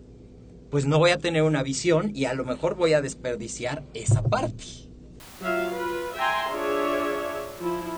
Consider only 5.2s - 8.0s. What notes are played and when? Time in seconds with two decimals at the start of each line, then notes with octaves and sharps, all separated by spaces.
5.40 F#3 F4 E5 F5
5.72 F4 B4
6.15 E5 G5 G#5 A#5 C6
6.49 D4 F4 G#4 C#5 D5 E5
7.60 F3 E4 F4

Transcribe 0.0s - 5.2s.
pues no voy a tener una visión y a lo mejor voy a desperdiciar esa parte.